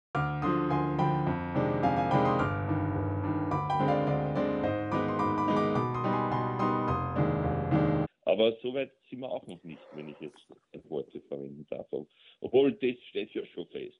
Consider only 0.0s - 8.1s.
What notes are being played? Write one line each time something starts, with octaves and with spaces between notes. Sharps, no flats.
D2 D6 F6
D3 F3 C6 D#6
D2 G#5 C6
D3 F3 G5 B5
F2
C3 D#3 G#3 D4
F2 F5 G#5
F5 G#5
C3 D#3 G#3 D4 G5 B5
C6 D#6
G1 D6 F6
G2 D#3
G1
G2 D#3
D2 B5 D6
G5 B5
D3 G#3 C4
D5 F5
D2 D5
D3 G#3 C4 D5
G#2 C5 D#5
D#3 G#3 B3 D#4 B5 D6
C6
G#2 B5 D6
B5 D6
D#3 G#3 B3 D#4
B5 D6
B2 B5 D6
C6 D#6
G3 B3 D#4
G#5 C6
B2 G#5 C6
G3 B3 D#4 C6 D#6
F1 C6 D#6
D#2 D#3 G#3 D4
F1
D#2 D#3 G#3 D4